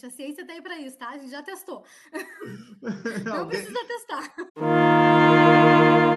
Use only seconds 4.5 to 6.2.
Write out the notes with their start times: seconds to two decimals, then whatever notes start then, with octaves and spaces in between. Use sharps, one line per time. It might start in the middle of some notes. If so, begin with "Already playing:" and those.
4.61 D#3 A#3 F4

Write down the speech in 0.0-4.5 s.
A ciência tá aí pra isso, tá? A gente já testou. Não alguém, precisa testar.